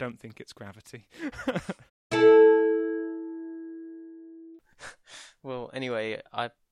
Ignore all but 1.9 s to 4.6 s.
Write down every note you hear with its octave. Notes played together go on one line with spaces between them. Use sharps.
E4 A4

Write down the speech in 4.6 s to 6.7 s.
Well, anyway, I